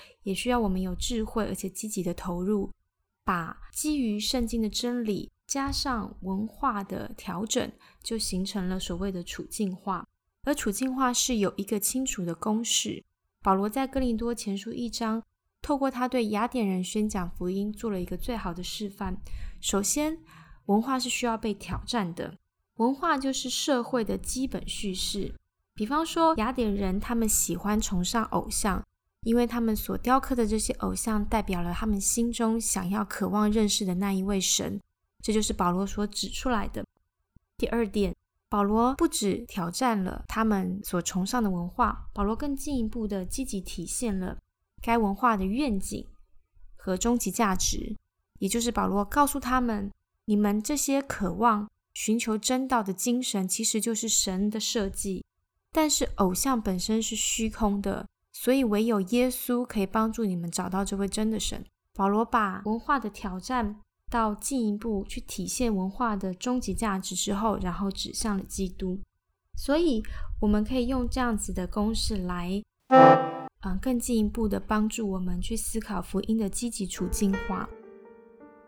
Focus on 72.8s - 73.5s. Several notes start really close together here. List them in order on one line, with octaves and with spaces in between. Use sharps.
C4 E3 D3